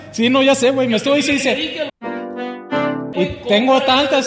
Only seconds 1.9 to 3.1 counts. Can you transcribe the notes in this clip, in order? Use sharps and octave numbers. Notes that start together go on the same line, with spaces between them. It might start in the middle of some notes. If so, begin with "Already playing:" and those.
G3 A#3 B3 D4 F4
B3
C3 E3 A3 C4 D4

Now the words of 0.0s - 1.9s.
Sí, no, ya sé, güey. Me estuvo dice y dice.